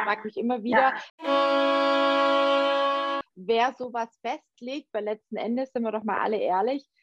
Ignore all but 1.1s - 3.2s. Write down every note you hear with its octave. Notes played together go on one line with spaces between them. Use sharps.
C#4 E4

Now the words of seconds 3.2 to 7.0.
wer sowas festlegt, weil letzten Endes sind wir doch mal alle ehrlich.